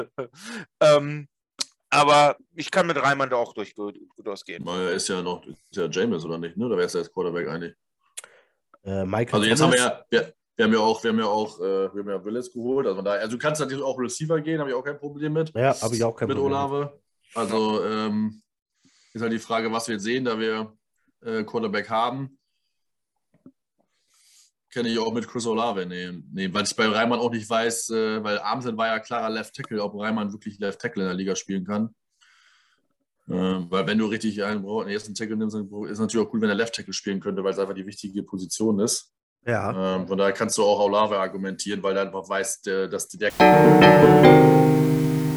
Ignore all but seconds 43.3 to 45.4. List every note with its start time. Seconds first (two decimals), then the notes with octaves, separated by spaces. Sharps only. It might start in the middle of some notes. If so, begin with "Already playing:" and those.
43.40 F#3 D#4 A4 D5 F#5 A5
43.52 D#3
43.64 D3 F#3
43.81 D3 F#3 D#4 A4 D5 F#5 A5
44.02 D3 F#3
44.23 C3 D#3 F#4 A4 C5 G5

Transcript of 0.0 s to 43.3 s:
ähm, aber ich kann mit Reimann da auch durch, durchgehen. Er ist ja noch ist ja James, oder nicht? Ne? Da wäre es ja als Quarterback eigentlich. Äh, Michael also jetzt Thomas. haben wir ja, wir, wir, haben ja auch, wir haben ja auch, äh, wir haben ja Willis geholt. Also, da, also du kannst natürlich auch Receiver gehen, habe ich auch kein Problem mit. Ja, habe ich auch kein mit Problem. Mit Olave. Also ähm, ist halt die Frage, was wir jetzt sehen, da wir äh, Quarterback haben kann ich auch mit Chris Olave nehmen, nehmen weil ich bei Reimann auch nicht weiß, äh, weil Armsen war ja klarer Left Tackle, ob Reimann wirklich Left Tackle in der Liga spielen kann. Äh, weil wenn du richtig einen, den ersten Tackle nimmst, ist natürlich auch cool, wenn er Left Tackle spielen könnte, weil es einfach die wichtige Position ist. Ja. Ähm, von daher kannst du auch Olave argumentieren, weil er einfach weiß, der, dass der